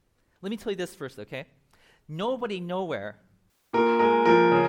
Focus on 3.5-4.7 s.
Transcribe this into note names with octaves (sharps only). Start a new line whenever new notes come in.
A#2 A#4
G#3 A#4
F3 A#4
C#3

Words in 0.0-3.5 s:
Let me tell you this first, okay? Nobody nowhere